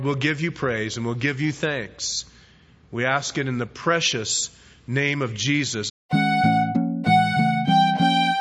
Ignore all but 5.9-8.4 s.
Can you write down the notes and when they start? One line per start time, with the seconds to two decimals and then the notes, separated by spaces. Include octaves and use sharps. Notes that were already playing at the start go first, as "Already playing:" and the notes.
6.12 D#3 G#3 C#4 F#5
6.43 A2 E3 A3 C#4
6.75 F3 A#3 C#4
7.06 A2 E3 G#3 F#5
7.36 C#3 E3 A3
7.67 E3 G3 C4 G5
7.99 F3 A#3 C#4 G5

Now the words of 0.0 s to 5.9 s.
we'll give you praise and we'll give you thanks. We ask it in the precious name of Jesus,